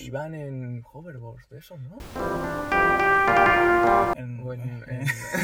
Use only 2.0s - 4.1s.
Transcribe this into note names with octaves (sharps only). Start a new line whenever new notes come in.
F2 E3 G3 C4
D4
F2 E3 G3 G4
G4
A#2 G3 F4
G4
F4
A#2 G3